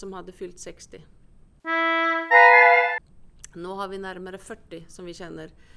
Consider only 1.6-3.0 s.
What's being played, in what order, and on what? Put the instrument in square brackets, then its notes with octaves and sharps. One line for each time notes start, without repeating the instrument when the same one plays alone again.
[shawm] E4
[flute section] B4 F5 G#5 [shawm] A#5
[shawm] A5